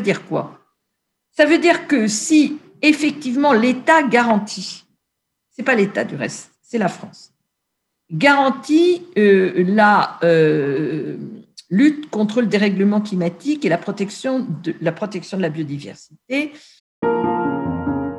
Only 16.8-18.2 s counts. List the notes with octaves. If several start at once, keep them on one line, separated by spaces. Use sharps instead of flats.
F3 A#3 A#4
F3
C#3
F2
C#3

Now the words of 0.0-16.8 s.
dire quoi? Ça veut dire que si effectivement l'État garantit, c'est pas l'État du reste, c'est la France garantit euh, la euh, lutte contre le dérèglement climatique et la protection de la, protection de la biodiversité